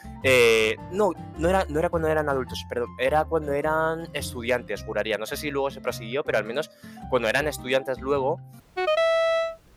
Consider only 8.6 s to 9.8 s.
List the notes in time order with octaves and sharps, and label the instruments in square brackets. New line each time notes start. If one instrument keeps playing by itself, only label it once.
[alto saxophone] F#4
D#5
E5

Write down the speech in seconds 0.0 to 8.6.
eh, no, no era, no era cuando eran adultos, perdón, era cuando eran estudiantes, juraría. No sé si luego se prosiguió, pero al menos cuando eran estudiantes luego